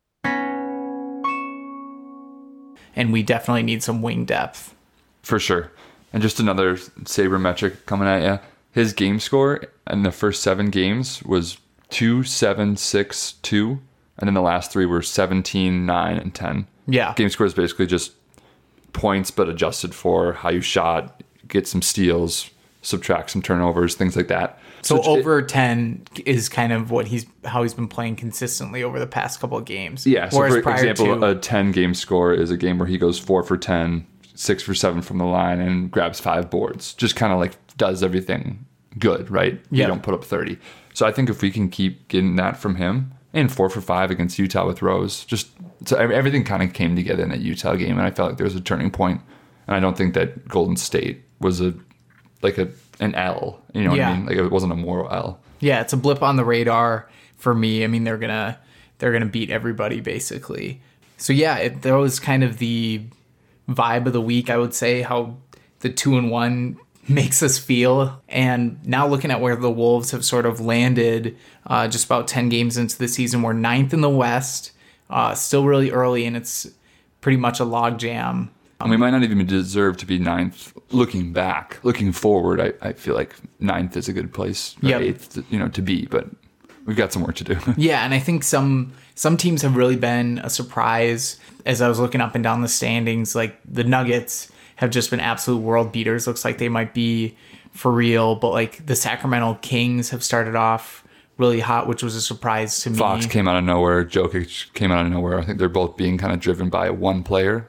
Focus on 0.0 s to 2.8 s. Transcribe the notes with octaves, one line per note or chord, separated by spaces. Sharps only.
B3 C#4 C#5 A#6 B6
C#6 E7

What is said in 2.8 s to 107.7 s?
and we definitely need some wing depth. For sure. And just another sabermetric coming at you. His game score in the first seven games was 2 7 6 2. And then the last three were 17, 9, and 10. Yeah. Game score is basically just points, but adjusted for how you shot, get some steals, subtract some turnovers, things like that. So it- over 10 is kind of what he's how he's been playing consistently over the past couple of games. Yeah. So, Whereas for example, to- a 10 game score is a game where he goes four for 10, six for seven from the line, and grabs five boards. Just kind of like does everything good, right? Yeah. You don't put up 30. So I think if we can keep getting that from him, and four for five against Utah with Rose, just so everything kind of came together in that Utah game, and I felt like there was a turning point. And I don't think that Golden State was a like a an L. You know what I mean? Like it wasn't a moral L. yeah, it's a blip on the radar for me. I mean, they're gonna they're gonna beat everybody basically. So yeah, it, that was kind of the vibe of the week. I would say how the two and one makes us feel. And now looking at where the Wolves have sort of landed, uh, just about ten games into the season, we're ninth in the West. Uh, still really early, and it's pretty much a log jam. And we might not even deserve to be ninth. Looking back, looking forward, I, I feel like ninth is a good place, Yep. eighth, you know, to be. But we've got some work to do. Yeah, and I think some some teams have really been a surprise as I was looking up and down the standings. Like the Nuggets have just been absolute world beaters. Looks like they might be for real, but like the Sacramento Kings have started off really hot, which was a surprise to me. Fox came out of nowhere. Jokic came out of nowhere. I think they're both being kind of driven by one player.